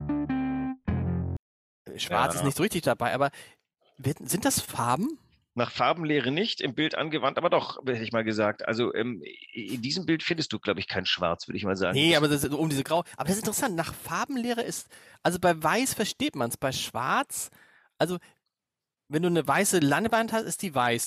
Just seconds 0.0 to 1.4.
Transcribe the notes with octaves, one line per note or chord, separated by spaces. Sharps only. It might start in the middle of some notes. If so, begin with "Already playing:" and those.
Already playing: D2 D3
D4
C4
F2 C3 G#3
F3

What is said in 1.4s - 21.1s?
äh, schwarz ja. ist nicht so richtig dabei, aber sind das Farben? Nach Farbenlehre nicht, im Bild angewandt, aber doch, hätte ich mal gesagt. Also ähm, in diesem Bild findest du, glaube ich, kein Schwarz, würde ich mal sagen. Nee, aber das ist um diese Grau. Aber das ist interessant, nach Farbenlehre ist, also bei Weiß versteht man es, bei Schwarz, also wenn du eine weiße Leinwand hast, ist die weiß.